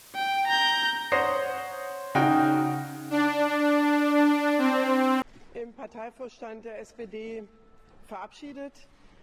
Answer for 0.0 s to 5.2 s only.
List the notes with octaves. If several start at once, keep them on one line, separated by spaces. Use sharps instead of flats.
G5
A#5 G6
C5 C#5 F#5 D#6 A#6 C7
C#3 D#4 F#4 G5 D7
D4
C4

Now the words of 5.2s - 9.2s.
im Parteivorstand der SPD verabschiedet,